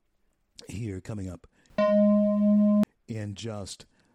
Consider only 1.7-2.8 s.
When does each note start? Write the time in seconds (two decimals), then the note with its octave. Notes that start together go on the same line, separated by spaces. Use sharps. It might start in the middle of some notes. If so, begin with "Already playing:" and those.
1.78 G#3